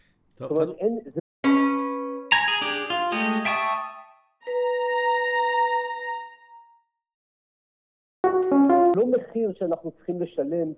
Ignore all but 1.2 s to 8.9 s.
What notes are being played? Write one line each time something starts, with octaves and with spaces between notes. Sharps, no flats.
C#4 B4
G#5 A#5
G#4
D4 G4 G#4
F4
G#3 A3 G4 D#5
E5 G5 A5 C#6 D#6
B4 A#5
F#4
C#4
F4